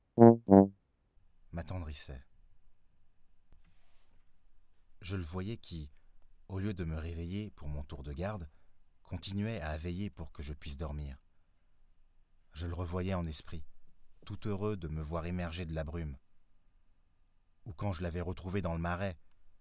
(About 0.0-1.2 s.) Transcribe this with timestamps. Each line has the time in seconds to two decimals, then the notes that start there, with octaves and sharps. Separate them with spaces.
0.19 A#2
0.50 G2